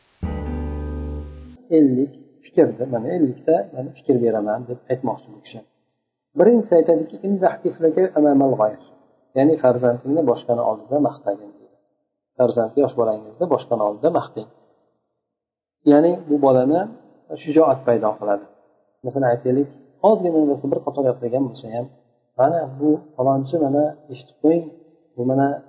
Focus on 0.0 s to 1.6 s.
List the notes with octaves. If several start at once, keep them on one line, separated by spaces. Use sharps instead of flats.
D2 G3 G#3 B4
B3 G4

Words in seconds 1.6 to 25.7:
ellik fikrni mana ellikta man fikr beraman deb aytmoqchi bu kishi. Birinchisi aytadiki ya'ni farzandingni boshqani oldida maqtagin farzand yosh bolangizni boshqani oldida maqtang ya'ni bu bolani shijoat paydo qiladi. Masalan aytaylik ozgina narsa bir qator yodlagan bo'lsa ham mana bu falonchi mana eshitib qo'ying bu mana